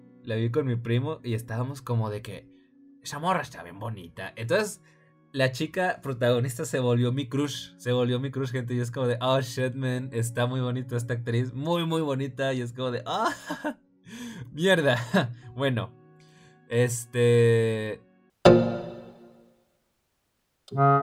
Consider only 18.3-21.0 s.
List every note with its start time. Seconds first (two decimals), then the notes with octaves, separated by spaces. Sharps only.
18.46 A#2 F3 A5
20.74 C#3